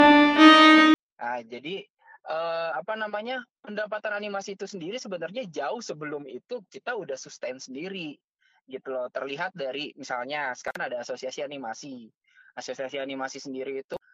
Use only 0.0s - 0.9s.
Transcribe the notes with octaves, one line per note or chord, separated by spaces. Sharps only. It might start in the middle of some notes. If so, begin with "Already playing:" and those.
Already playing: D4
D#4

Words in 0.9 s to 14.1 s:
Nah, jadi eh, apa namanya pendapatan animasi itu sendiri sebenarnya jauh sebelum itu kita udah sustain sendiri gitu loh. Terlihat dari misalnya sekarang ada asosiasi animasi. Asosiasi animasi sendiri itu